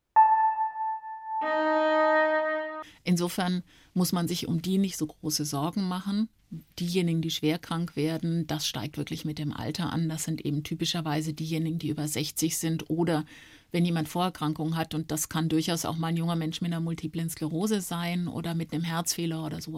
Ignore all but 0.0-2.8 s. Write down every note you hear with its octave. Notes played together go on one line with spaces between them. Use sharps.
A5
D#4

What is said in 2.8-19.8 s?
Insofern muss man sich um die nicht so große Sorgen machen. Diejenigen, die schwer krank werden, das steigt wirklich mit dem Alter an. Das sind eben typischerweise diejenigen, die über 60 sind oder wenn jemand Vorerkrankungen hat und das kann durchaus auch mal ein junger Mensch mit einer multiplen Sklerose sein oder mit einem Herzfehler oder so.